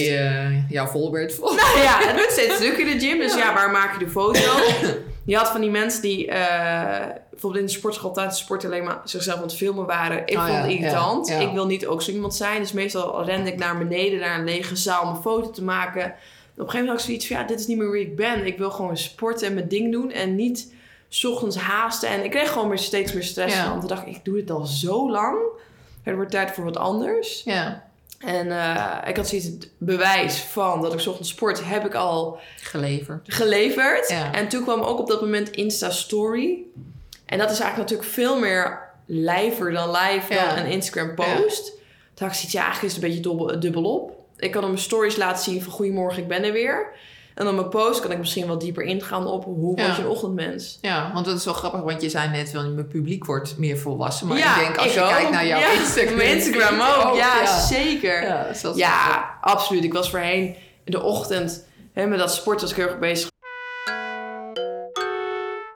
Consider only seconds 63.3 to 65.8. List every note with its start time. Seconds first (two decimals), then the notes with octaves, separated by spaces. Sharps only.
63.45 B4
63.87 A3 F#5 F6 G#6
64.56 F#3 B4 F5
64.96 F#4 G#4 A4 D#6 G6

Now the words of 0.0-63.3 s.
deed uh, jouw Volbert vol. Nou ja, het werd steeds drukker in de gym. Dus ja, waar maak je de foto? Je had van die mensen die eh, bijvoorbeeld in de sportschool tijdens de sport alleen maar zichzelf aan het filmen waren. Ik Oh vond ja, het irritant. ja, ja. Ik wil niet ook zo iemand zijn. Dus meestal rende ik naar beneden, naar een lege zaal om een foto te maken. Op een gegeven moment had ik zoiets van, ja, dit is niet meer wie ik ben. Ik wil gewoon sporten en mijn ding doen en niet 's ochtends haasten. En ik kreeg gewoon weer steeds meer stress van. Toen dacht ik, ik doe dit al zo lang. Het wordt tijd voor wat anders. Ja, En eh, ik had zoiets, het bewijs van dat ik 's ochtends sport, heb ik al Geleverd. geleverd. Ja. En toen kwam ook op dat moment Insta Story. En dat is eigenlijk natuurlijk veel meer lijver dan live Ja. dan een Instagram post. Toen had ik zoiets, ja, eigenlijk is het een beetje dubbel, dubbel op. Ik kan op mijn stories laten zien van goedemorgen, ik ben er weer. En op mijn post kan ik misschien wat dieper ingaan op hoe Ja. word je een ochtendmens. Ja, want dat is wel grappig, want je zei net, wel, mijn publiek wordt meer volwassen. Maar ja, ik denk, als je ook. kijkt naar jouw Ja, Instagram... Mijn Instagram feed ook, ja, ja. zeker. Ja, dus Ja, absoluut. Ik was voorheen in de ochtend hè, met dat sport was ik heel erg bezig